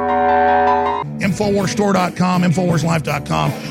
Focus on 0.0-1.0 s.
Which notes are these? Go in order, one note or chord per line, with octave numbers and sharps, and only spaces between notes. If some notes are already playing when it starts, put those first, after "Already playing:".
Already playing: E2 B5 C#6
A#5 C6
A5 B5
G#5 A#5
A5 B5
A#5 C6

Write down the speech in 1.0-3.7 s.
Infowarsstore.com, Infowarslife.com.